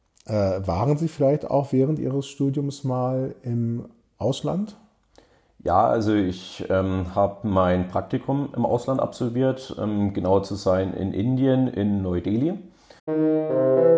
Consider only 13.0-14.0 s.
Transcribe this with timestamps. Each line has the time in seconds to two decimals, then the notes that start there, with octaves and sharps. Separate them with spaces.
13.07 D#3
13.50 C3
13.76 E3